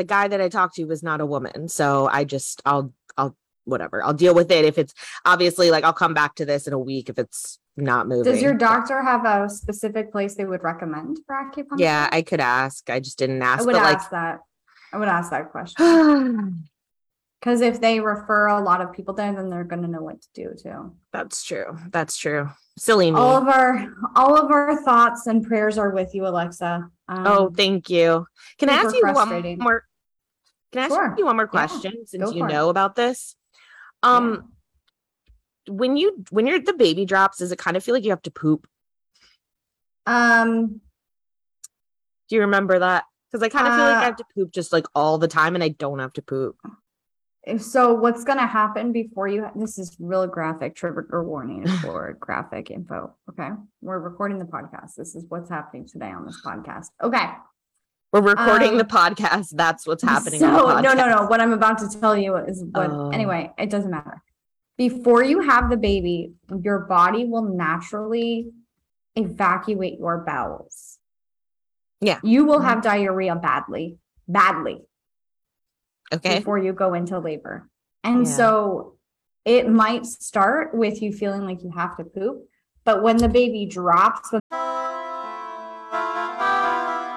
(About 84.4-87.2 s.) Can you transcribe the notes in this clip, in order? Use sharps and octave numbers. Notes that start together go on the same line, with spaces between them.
C4 E4 E5
F4
A3
A3
E4 F4 F5
F4 F5
B3
G4 G5
E4 F4 F5
E4 E5
B3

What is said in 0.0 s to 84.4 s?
the guy that I talked to was not a woman. So I just I'll I'll whatever. I'll deal with it if it's obviously like I'll come back to this in a week if it's not moving. Does your doctor have a specific place they would recommend for acupuncture? Yeah, I could ask. I just didn't ask. I would ask like, that. I would ask that question. Because if they refer a lot of people there, then they're going to know what to do too. That's true. That's true. Silly me. All of our all of our thoughts and prayers are with you,Alexa. Um, oh, thank you. Can I ask you one more? Can I ask sure. you one more question yeah, since you know it. about this? Um, yeah. when you when you're the baby drops, does it kind of feel like you have to poop? Um, do you remember that? Because I kind of uh, feel like I uh, have to poop just like all the time, and I don't have to poop. So what's going to happen before you? This is real graphic trigger warning for graphic info. Okay, we're recording the podcast. This is what's happening today on this podcast. Okay, we're recording um, the podcast. That's what's happening. So no, no, no. What I'm about to tell you is what. Oh. Anyway, it doesn't matter. Before you have the baby, your body will naturally evacuate your bowels. Yeah, you will have mm-hmm. diarrhea badly, badly. Okay. Before you go into labor, and yeah. so it might start with you feeling like you have to poop but when the baby drops, when